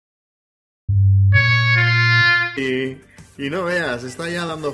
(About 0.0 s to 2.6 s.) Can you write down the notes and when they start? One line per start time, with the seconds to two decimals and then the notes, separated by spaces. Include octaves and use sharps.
0.89 G2
1.35 A#2 C#5
1.76 F4